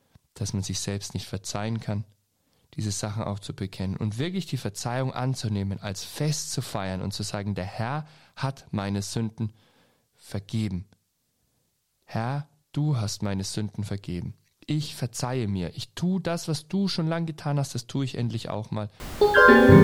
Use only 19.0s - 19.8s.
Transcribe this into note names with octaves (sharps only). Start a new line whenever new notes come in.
G#4
B4 D5 C6 F6 G6 G#6
A#3 C4 G4 G#4 A6
G2 C#3 E3 G#3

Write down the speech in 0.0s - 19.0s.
dass man sich selbst nicht verzeihen kann diese Sachen auch zu bekennen und wirklich die Verzeihung anzunehmen, als Fest zu feiern und zu sagen, der Herr hat meine Sünden vergeben. Herr, du hast meine Sünden vergeben. Ich verzeihe mir. Ich tue das, was du schon lange getan hast, das tue ich endlich auch mal.